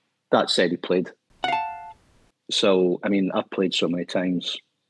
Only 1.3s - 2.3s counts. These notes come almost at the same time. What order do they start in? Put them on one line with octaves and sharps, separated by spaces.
F#5 F5 A5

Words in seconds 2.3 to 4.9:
So I mean, I've played so many times,